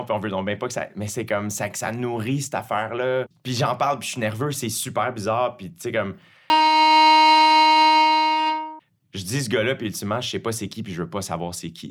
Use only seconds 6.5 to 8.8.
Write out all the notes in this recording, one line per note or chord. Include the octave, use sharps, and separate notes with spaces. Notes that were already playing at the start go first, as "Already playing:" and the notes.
Already playing: D#4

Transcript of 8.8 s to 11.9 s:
je dis ce gars-là puis ultimement je sais pas c'est qui puis je veux pas savoir c'est qui.